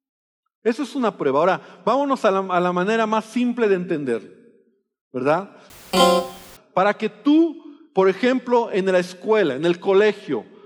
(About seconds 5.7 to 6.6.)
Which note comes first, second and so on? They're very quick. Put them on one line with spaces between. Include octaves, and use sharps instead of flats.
F#3 F4 C4